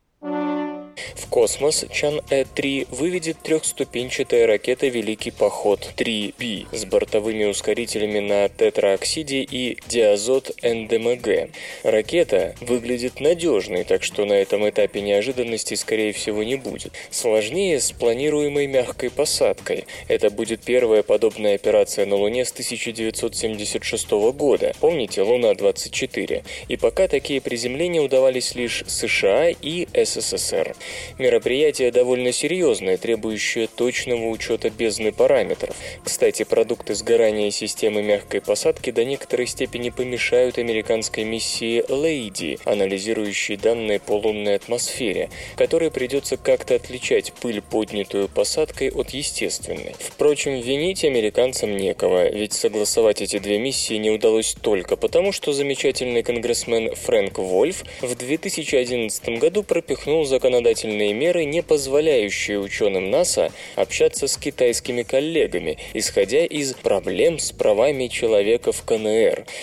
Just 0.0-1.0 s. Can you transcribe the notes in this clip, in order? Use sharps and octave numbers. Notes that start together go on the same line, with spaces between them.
F#3 D4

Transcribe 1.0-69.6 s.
В космос Чан-Э-3 выведет трехступенчатая ракета «Великий поход 3B» с бортовыми ускорителями на тетраоксиде и диазот НДМГ. Ракета выглядит надежной, так что на этом этапе неожиданностей, скорее всего, не будет. Сложнее с планируемой мягкой посадкой. Это будет первая подобная операция на Луне с 1976 года. Помните, Луна-24? И пока такие приземления удавались лишь США и СССР. Мероприятие довольно серьезное, требующее точного учета бездны параметров. Кстати, продукты сгорания системы мягкой посадки до некоторой степени помешают американской миссии Лейди, анализирующей данные по лунной атмосфере, которой придется как-то отличать пыль, поднятую посадкой, от естественной. Впрочем, винить американцам некого, ведь согласовать эти две миссии не удалось только потому, что замечательный конгрессмен Фрэнк Вольф в 2011 году пропихнул законодательные меры, не позволяющие ученым НАСА общаться с китайскими коллегами, исходя из проблем с правами человека в КНР.